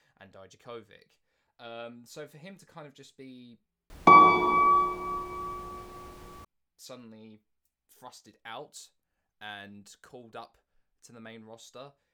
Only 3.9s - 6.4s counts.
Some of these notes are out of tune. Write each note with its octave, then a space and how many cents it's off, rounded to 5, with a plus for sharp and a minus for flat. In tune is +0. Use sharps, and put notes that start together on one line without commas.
D6 -45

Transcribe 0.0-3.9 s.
and Dijakovic. Um, so for him to kind of just be